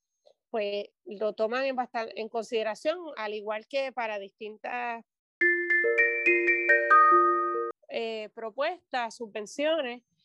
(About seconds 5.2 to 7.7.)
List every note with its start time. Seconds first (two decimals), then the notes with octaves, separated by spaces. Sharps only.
5.41 F4 A6 C7
5.70 A6 C7
5.84 A#4 D5
5.98 A#6 D7
6.26 F4 C7 D#7
6.47 A#6 D7
6.69 A#4 D5 G6 A#6
6.90 D#6 G6
7.12 F4
7.54 A#4